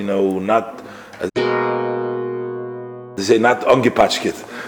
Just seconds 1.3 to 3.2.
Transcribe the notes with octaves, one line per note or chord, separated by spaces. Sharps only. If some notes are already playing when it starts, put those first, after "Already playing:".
B2 G#3 A#3 A#4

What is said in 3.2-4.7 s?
they say, not ongepachkit.